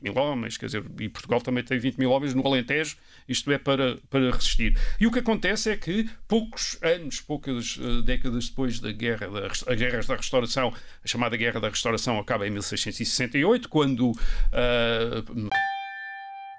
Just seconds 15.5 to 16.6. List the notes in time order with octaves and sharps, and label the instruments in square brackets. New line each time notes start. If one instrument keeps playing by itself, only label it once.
[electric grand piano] G5 A6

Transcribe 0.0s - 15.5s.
mil homens. Quer dizer, e Portugal também tem 20 mil homens no Alentejo. Isto é, para, para resistir. E o que acontece é que poucos anos, poucas uh, décadas depois da guerra da, a guerra da Restauração, a chamada Guerra da Restauração acaba em 1668, quando uh,